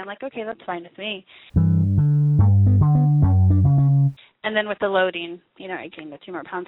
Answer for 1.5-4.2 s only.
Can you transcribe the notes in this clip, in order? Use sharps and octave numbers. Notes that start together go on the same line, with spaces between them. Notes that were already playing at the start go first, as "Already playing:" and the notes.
G2 E3
D3
G2 A3
B3
D3
B3
F#2 C#4
D4
C#3
C#4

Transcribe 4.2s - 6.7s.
And then with the loading, you know, I gained the two more pounds.